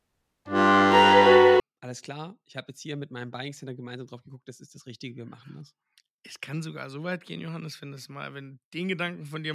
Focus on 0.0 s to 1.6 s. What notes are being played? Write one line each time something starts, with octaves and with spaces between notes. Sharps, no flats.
G2 D4 F4
A4 B4 A#5
F#4